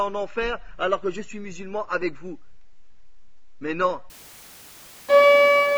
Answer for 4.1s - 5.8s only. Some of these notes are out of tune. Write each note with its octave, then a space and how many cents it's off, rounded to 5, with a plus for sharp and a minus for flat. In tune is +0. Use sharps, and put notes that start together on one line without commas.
D5 -45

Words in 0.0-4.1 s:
en enfer alors que je suis musulman avec vous. Mais non,